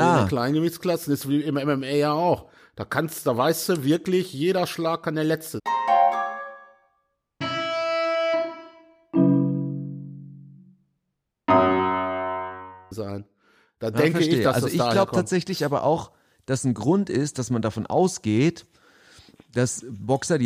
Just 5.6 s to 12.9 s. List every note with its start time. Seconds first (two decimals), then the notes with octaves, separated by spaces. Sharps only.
5.66 C5 A#5
5.87 F4 C#5 G5
6.12 C#5 D6
7.41 E4
9.14 C#3 F#3 C#4 E4
11.48 F#2 D#6